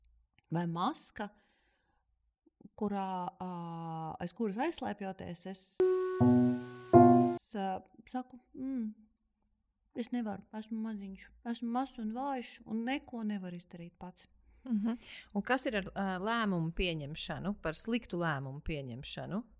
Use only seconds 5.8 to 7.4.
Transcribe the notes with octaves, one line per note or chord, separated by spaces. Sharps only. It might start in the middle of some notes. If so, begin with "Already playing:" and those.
Already playing: F#4
B2
B2 F4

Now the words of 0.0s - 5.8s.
vai maska. Kurā uh, aiz kuras aizslēpjoties, es